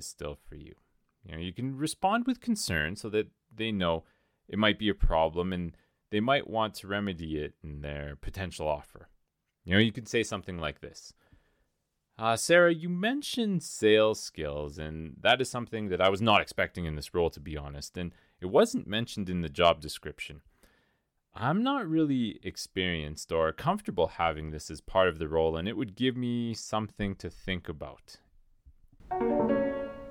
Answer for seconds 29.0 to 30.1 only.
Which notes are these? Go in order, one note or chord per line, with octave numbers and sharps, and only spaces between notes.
F#4
A#3
D4
A3
C#4